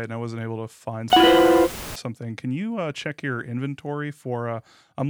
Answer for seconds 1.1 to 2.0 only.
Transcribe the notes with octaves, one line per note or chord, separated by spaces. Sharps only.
E4 F4 B4 C5 F#5